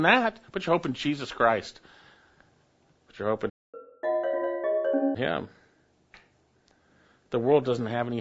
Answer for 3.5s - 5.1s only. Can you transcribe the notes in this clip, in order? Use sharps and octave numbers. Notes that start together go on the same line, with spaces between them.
B4
F4 D#5 F#5
C#5 F5
F4
C#5 F5
G#4 D#5
C#5
C#4